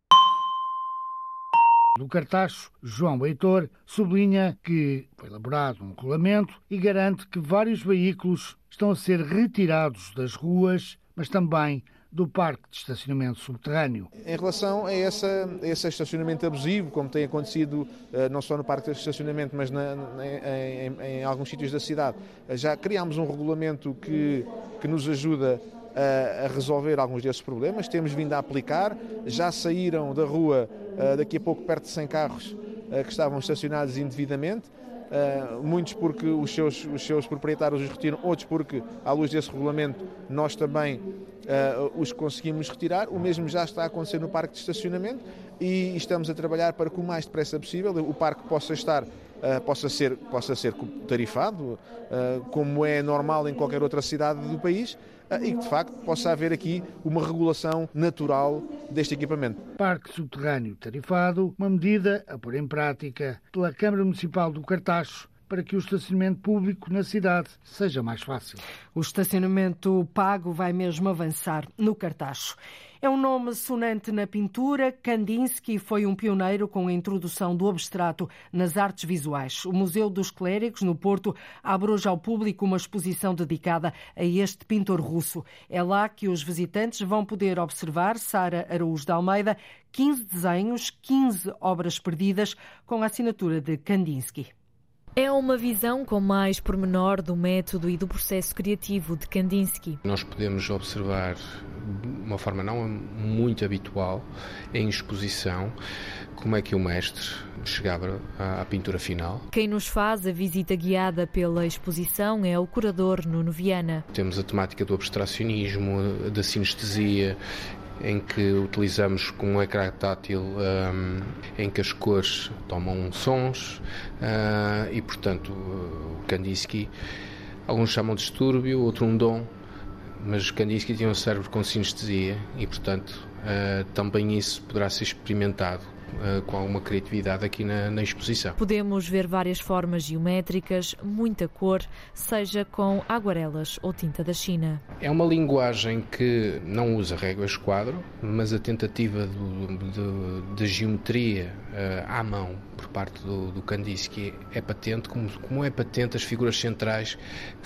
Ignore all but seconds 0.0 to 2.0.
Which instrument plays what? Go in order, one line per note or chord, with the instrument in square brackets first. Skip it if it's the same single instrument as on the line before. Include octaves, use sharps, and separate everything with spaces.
[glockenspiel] C6
A#5